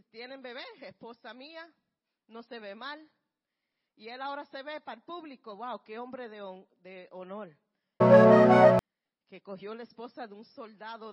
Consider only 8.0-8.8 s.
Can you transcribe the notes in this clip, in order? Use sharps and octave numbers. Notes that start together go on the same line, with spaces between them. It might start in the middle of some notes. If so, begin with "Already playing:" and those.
Already playing: B2 F#3 A3
C#5
D#5
F#5
D#5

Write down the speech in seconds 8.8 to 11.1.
que cogió la esposa de un soldado